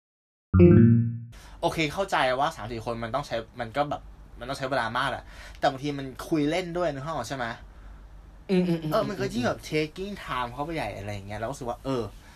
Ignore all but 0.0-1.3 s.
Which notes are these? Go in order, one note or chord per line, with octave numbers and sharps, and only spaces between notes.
F#2
F3
D#3
G#2
A#2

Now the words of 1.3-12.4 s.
โอเคเข้าใจว่าสามสี่คนมันต้องใช้มันก็แบบมันต้องใช้เวลามากแหละแต่บางทีมันคุยเล่นด้วยนึกภาพออกใช่ไหม อืมอืมเออ มันก็ยิ่งแบบ taking time เข้าไปใหญ่อะไรอย่างเงี้ย แล้วก็รู้สึกว่า เออ